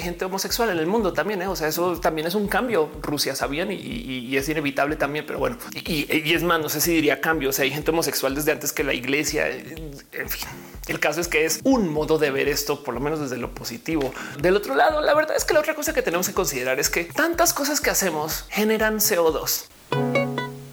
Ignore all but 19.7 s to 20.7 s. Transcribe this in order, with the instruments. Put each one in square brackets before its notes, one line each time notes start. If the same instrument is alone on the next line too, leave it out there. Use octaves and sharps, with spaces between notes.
[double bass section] C#3 B3 [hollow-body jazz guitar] B4
[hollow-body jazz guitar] C#5
B4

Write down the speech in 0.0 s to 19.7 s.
gente homosexual en el mundo también. ¿eh? O sea, eso también es un cambio Rusia sabían y, es inevitable también, pero bueno, y, es más, no sé si diría cambio, o sea, hay gente homosexual desde antes que la iglesia, en fin. El caso es que es un modo de ver esto, por lo menos desde lo positivo. Del otro lado, la verdad es que la otra cosa que tenemos que considerar es que tantas cosas que hacemos generan CO2.